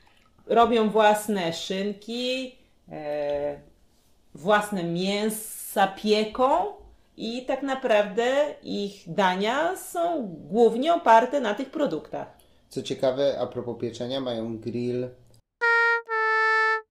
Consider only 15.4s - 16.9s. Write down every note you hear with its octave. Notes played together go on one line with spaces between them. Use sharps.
A#4
A4